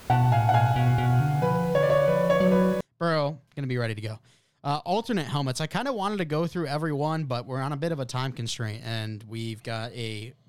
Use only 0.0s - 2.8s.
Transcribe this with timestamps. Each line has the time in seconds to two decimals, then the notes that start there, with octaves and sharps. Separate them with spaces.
0.10 B2 F#5 A5
0.32 A2 F5 G#5
0.49 F#5
0.53 B2 F5 G#5
0.76 B2
0.98 B2
1.20 D3
1.42 F3 B4
1.74 D3 C#5
1.83 D5
1.90 C#5
2.08 F3 B4
2.30 C#5
2.40 F#3
2.52 B4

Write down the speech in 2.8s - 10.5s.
Burrow going to be ready to go. Uh, alternate helmets. I kind of wanted to go through every one, but we're on a bit of a time constraint, and we've got a